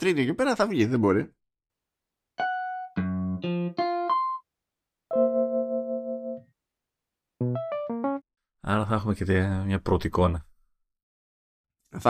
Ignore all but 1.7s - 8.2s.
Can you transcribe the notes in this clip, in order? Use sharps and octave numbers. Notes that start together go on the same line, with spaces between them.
F#5
F#2
F3
F4
C6
A#3 C5 E5
B2
E5
D5
A#3
C#4